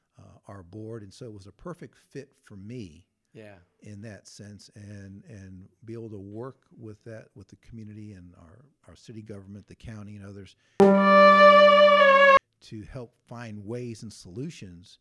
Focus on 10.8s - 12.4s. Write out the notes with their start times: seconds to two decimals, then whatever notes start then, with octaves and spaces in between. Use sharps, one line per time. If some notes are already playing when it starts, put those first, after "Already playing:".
Already playing: G3
10.98 D5
12.00 C#5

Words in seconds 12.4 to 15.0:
to help find ways and solutions.